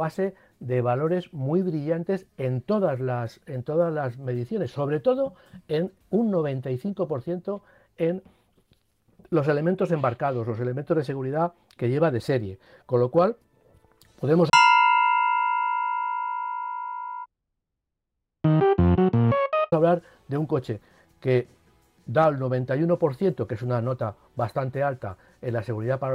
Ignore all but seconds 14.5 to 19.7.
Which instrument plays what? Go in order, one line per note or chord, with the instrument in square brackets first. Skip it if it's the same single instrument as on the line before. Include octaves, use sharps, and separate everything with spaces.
[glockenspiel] A#5 B5 F6 C7 E7 F7
[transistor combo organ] D#3
G4
F2
F#3
A#2
C#5
D#5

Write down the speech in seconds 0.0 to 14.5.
base de valores muy brillantes en todas las, en todas las mediciones, sobre todo en un 95% en los elementos embarcados, los elementos de seguridad que lleva de serie. Con lo cual, podemos